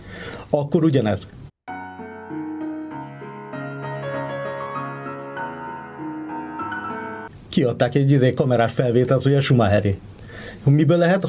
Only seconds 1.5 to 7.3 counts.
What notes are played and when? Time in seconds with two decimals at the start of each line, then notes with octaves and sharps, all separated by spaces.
1.68 F#2 F#5
1.99 A3
2.30 D#3
2.61 D#4
2.91 C#2
3.21 G#3
3.53 C#3 D#5
3.82 C#2 D#5
4.03 C#5
4.14 C#2 D#5
4.29 C#5
4.45 G#3 D#5
4.60 C#6
4.75 C#3 D#6
5.06 C#4 E6
5.36 E2 F#6
5.67 G#3
5.98 D#3
6.29 E2
6.59 G#2 E6
6.72 F#6
6.84 E6
6.90 A3